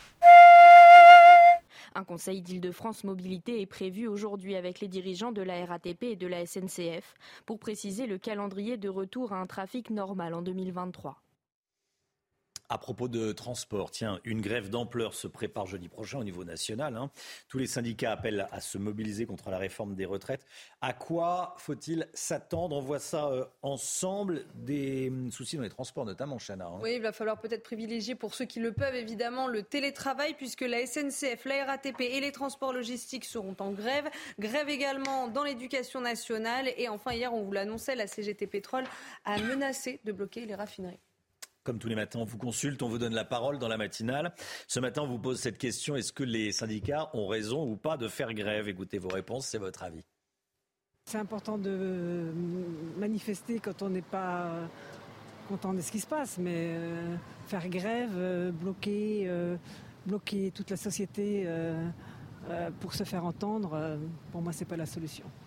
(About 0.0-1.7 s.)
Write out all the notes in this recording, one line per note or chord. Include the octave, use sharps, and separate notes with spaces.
F5